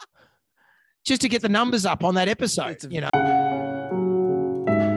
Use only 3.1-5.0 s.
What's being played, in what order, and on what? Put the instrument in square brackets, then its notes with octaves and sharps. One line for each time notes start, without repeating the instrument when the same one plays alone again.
[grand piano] C#3 F#5
C#4
F#3
C#3
G#2 E5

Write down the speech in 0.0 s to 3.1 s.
Just to get the numbers up on that episode, It's a you know?